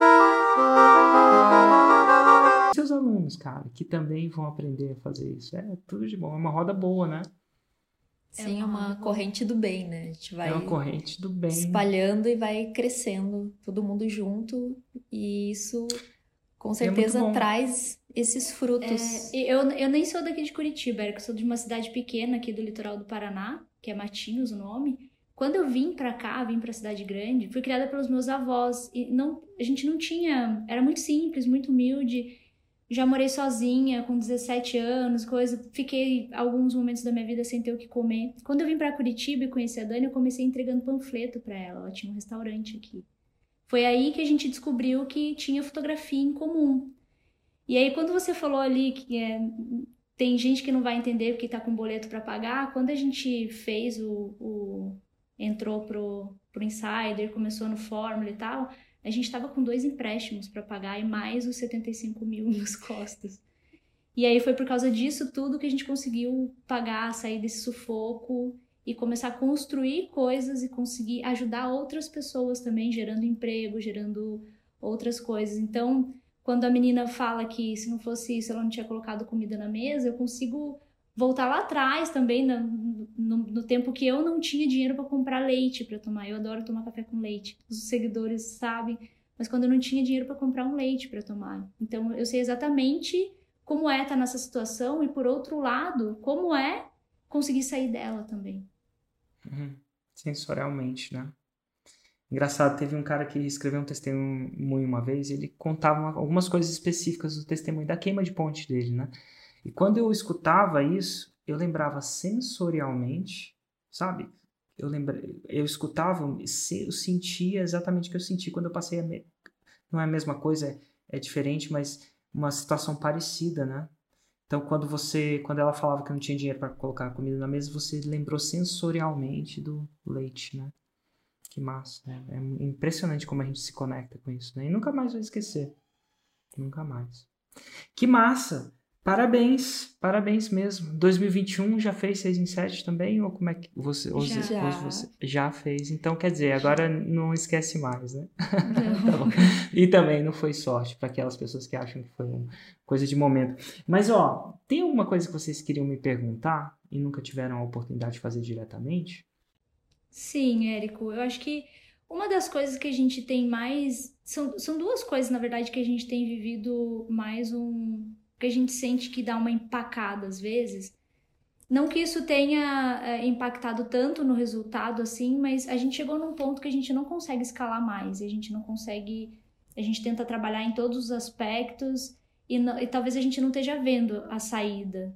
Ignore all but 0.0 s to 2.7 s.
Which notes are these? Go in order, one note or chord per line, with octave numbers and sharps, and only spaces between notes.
E4 A#4
G4
G4
C4
G4 A#4
E4
C4 G#4
G#3
E4 A#4
C#4
G4 A#4
C#4 C5
G4 A#4
G4 C5